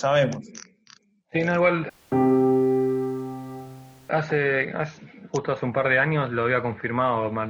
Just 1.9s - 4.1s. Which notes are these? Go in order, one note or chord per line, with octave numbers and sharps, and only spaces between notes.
C3 G4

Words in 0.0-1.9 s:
sabemos. Sí, no, igual